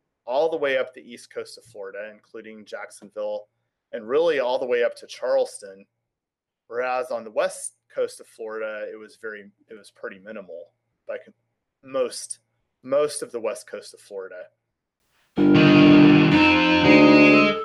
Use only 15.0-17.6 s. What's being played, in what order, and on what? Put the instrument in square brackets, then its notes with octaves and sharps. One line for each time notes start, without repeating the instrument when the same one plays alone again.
[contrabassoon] G1 [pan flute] A#4
[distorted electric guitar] D3 D#3
[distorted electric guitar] F2 C4 [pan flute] D#4
[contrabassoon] D2 [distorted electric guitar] G#3
[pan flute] A4